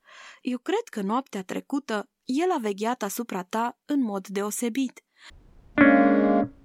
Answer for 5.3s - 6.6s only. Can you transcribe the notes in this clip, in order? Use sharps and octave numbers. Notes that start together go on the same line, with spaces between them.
G#3 A#3 C#4 D4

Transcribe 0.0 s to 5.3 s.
Eu cred că noaptea trecută el a vegheat asupra ta în mod deosebit,